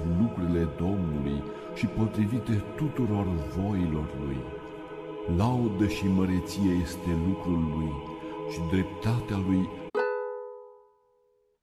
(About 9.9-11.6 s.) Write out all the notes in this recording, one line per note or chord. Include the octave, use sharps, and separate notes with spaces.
G#4 B4 A5